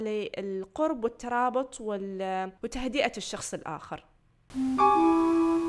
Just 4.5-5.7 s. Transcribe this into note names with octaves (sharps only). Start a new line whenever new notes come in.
C4
G4 G#5 C#6 D6
E4